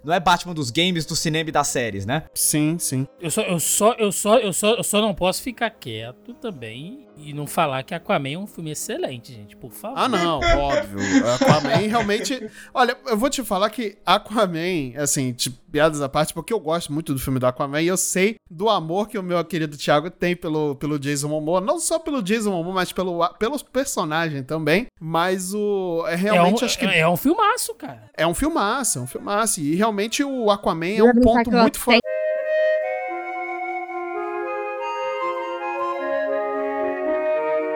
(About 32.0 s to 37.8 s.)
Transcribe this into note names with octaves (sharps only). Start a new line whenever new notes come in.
C5 D#5
C5
C#5
D#5
C5
C5 F#5
F4
F4
F4
F4
G#4
C5 G#5
G#4
A#5
C5
F4 C6
C6
A#5
F4
G#5
C#5
C6
F5
C#4 D#5
G#4
C#4
F#4
D#4
A#4
F#4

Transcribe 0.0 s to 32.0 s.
Não é Batman dos games, do cinema e das séries, né? Sim sim, Eu só, eu só, eu só, eu só, eu só não posso ficar quieto também e não falar que Aquaman é um filme excelente, gente, por favor. Ah, não, óbvio. Aquaman realmente. Olha, eu vou te falar que Aquaman, assim, tipo, piadas à parte, porque eu gosto muito do filme do Aquaman e eu sei do amor que o meu querido Thiago tem pelo, pelo Jason Momoa, não só pelo Jason Momoa, mas pelo, pelo personagem também. Mas o. É realmente, é um, acho que. É um filmaço, cara. É um filmaço, é um filmaço. E realmente o Aquaman é um ponto muito forte.